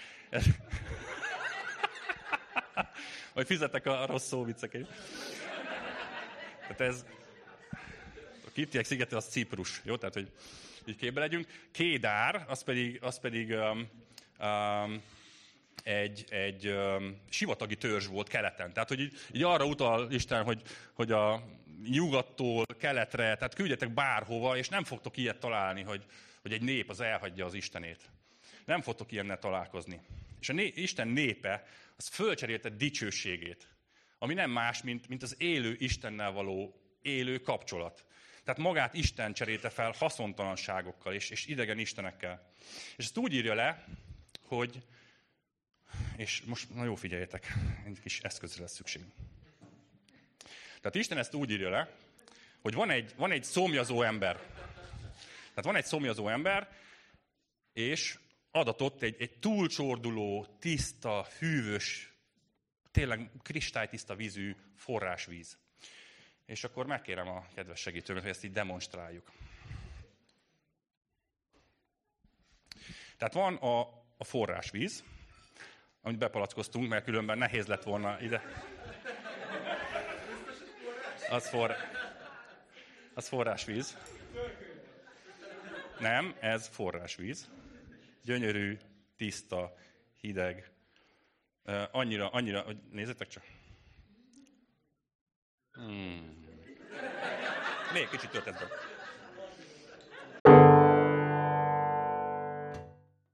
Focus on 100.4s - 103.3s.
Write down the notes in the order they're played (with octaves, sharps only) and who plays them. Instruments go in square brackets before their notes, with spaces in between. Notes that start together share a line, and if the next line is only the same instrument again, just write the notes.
[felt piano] G1 D3 G#4 A#4